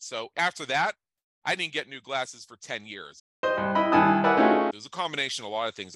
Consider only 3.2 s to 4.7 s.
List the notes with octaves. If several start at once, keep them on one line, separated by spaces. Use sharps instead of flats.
C5 D#5
C2
E4 D#5 B5
C2 D#3 E4 G#5 A5 D#6
A#4 B4 D5 E5 F#5 G#5
A3 C#4 D#4 F4 F#4 G#4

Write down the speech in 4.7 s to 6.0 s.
It was a combination of a lot of things.